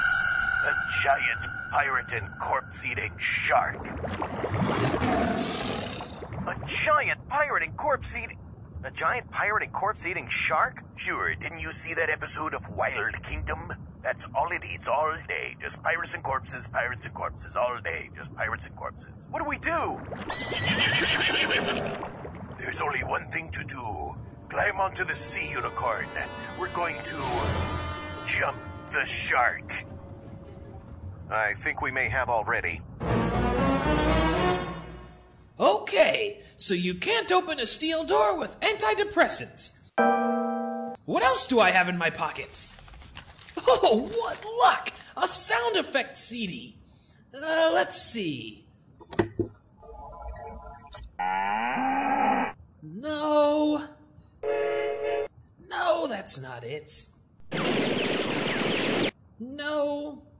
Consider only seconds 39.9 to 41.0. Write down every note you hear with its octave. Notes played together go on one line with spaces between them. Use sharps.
A#3 B4 D5 E5 G5